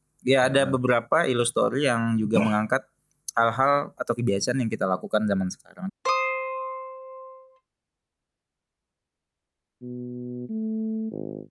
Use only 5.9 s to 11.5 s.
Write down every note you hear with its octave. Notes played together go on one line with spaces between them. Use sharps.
C5 D#6
B2
A3
G#1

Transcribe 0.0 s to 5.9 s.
ya ada beberapa Illustory yang juga mengangkat hal-hal atau kebiasaan yang kita lakukan zaman sekarang.